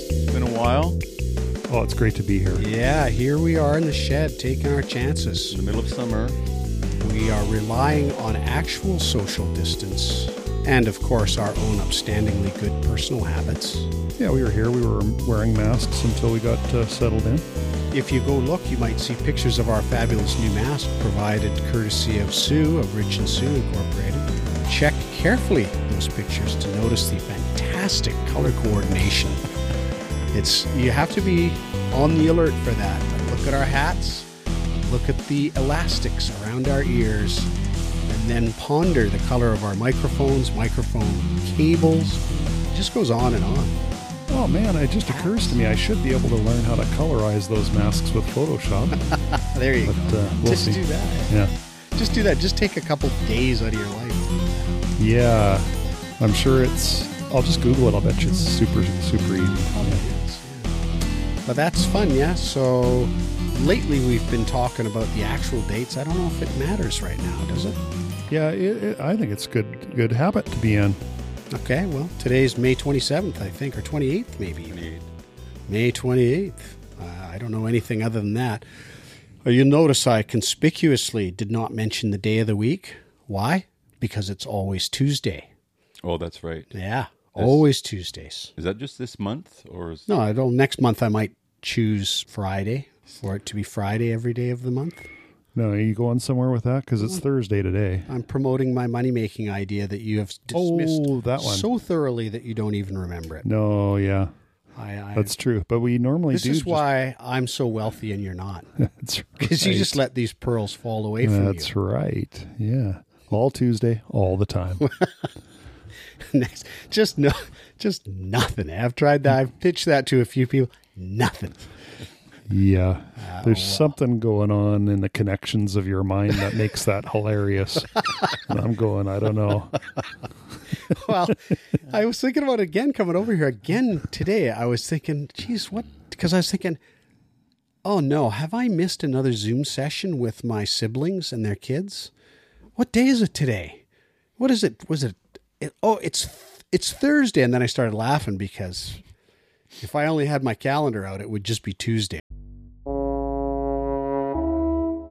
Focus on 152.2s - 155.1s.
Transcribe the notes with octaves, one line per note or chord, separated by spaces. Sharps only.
G1
A1 C#3
D2 E4